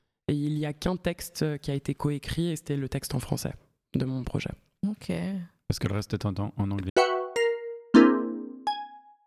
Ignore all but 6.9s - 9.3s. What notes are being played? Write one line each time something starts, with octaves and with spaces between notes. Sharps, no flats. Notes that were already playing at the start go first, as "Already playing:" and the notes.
F#4 B4 E5 F#5 G5 C#6
A#4 C7
A#3 C4 D4 E4 G#4 A#4
G#5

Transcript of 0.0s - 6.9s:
Et il y a qu'un texte qui a été coécrit et c'était le texte en français de mon projet. Ok. Parce que le reste est en, en anglais.